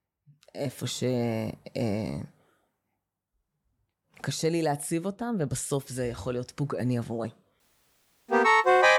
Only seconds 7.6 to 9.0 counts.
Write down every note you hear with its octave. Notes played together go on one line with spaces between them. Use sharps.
A#3 B3 G4
A4 A#5 C#6 E6
F#4 C5
C5 D#5 G5 G#5 B5 D6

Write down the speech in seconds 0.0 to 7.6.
איפה ש... אה, קשה לי להציב אותם, ובסוף זה יכול להיות פוגעני עבורי.